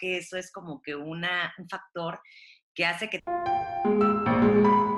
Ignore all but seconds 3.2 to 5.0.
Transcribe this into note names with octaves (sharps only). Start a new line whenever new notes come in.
F4
G5
G#3
E6
A#1
G#3
B5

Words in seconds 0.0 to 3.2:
que eso es como que una, un factor que hace que